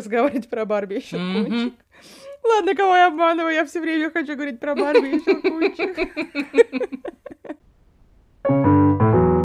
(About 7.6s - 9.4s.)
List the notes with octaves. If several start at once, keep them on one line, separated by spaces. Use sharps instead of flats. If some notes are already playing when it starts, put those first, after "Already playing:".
C#3 C#5
G2 D3
A2
E2 F#3